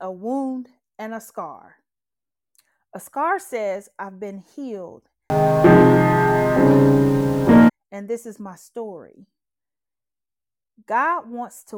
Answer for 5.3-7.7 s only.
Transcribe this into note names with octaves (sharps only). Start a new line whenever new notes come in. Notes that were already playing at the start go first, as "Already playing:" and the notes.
Already playing: C3 D#3 G#3
C3 F3 G#3 D#4
C#3 G3 C4 D#4
A#2 F3 A#3 D#4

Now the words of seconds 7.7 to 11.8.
and this is my story. God wants to